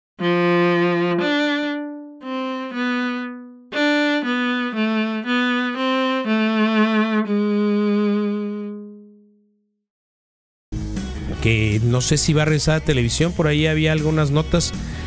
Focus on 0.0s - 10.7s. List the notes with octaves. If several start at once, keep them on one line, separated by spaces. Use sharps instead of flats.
F3
D4
C4
B3
D4
B3
A3
B3
C4
A3
G#3